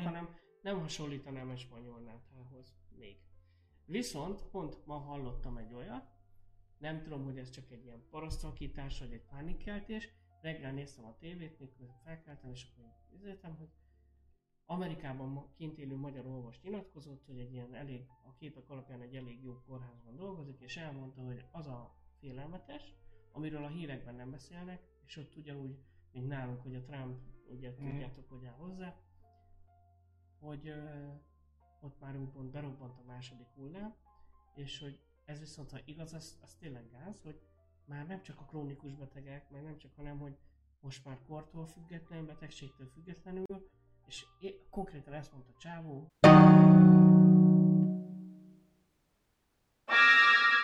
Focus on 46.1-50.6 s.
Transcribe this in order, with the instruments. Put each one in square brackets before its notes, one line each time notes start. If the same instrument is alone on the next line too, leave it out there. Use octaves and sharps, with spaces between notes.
[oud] D#3 F#3 D#5
[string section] D6 E6 F6 G#6 A#6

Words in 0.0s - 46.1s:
Hmm. hanem nem hasonlítanám egy spanyol náthához még. Viszont pont ma hallottam egy olyat, nem tudom, hogy ez csak egy ilyen parasztalkítás, vagy egy pánikkeltés, reggel néztem a tévét, mikor felkeltem, és akkor néztem, hogy Amerikában kint élő magyar orvos nyilatkozott, hogy egy ilyen elég, a képek alapján egy elég jó kórházban dolgozik, és elmondta, hogy az a félelmetes, amiről a hírekben nem beszélnek, és ott ugyanúgy, mint nálunk, hogy a Trump, ugye Mhm. tudjátok, hogy áll hozzá, hogy ö, ott már úgymond berobbant a második hullám, és hogy ez viszont, ha igaz, az, az tényleg gáz, hogy már nem csak a krónikus betegek, meg nem csak, hanem, hogy most már kortól független, betegségtől függetlenül, és é- konkrétan ezt mondta Csávó,